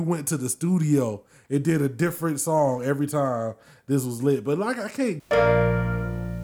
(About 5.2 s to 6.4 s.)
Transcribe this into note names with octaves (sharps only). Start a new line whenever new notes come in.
A#1 G2 F3 A#3 A#4 D5